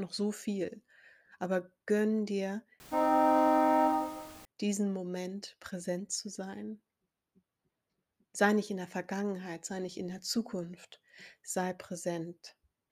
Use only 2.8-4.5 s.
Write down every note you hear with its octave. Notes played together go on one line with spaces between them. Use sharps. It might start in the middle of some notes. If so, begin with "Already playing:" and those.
C4 D#4